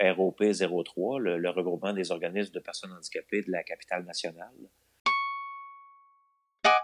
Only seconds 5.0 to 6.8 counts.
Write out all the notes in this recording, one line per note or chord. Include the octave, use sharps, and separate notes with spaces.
C#6
D#5 F#5 G#5 D6